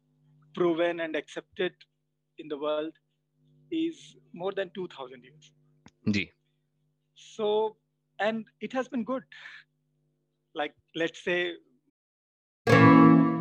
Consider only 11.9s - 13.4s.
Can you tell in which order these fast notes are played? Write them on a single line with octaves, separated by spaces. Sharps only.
A#3 C#4 E3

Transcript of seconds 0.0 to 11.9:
proven and accepted in the world, is more than 2,000 years. Ji So, and it has been good. Like, let's say,